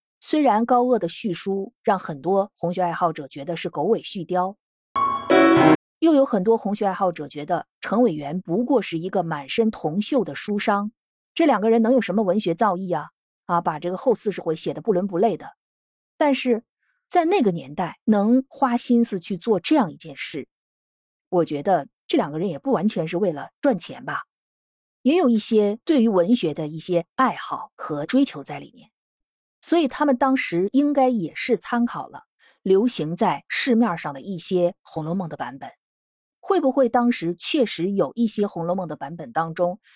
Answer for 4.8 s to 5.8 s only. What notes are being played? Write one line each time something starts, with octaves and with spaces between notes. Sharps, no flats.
C#6
C#4 E4 F#4
C3 D#3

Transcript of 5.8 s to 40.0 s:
又有很多红学爱好者觉得程伟元不过是一个满身铜锈的书商。这两个人能有什么文学造诣啊？啊，把这个后四十回写的不伦不类的。但是在那个年代，能花心思去做这样一件事，我觉得这两个人也不完全是为了赚钱吧，也有一些对于文学的一些爱好和追求在里面。所以他们当时应该也是参考了流行在市面上的一些《红楼梦》的版本。会不会当时确实有一些《红楼梦》的版本当中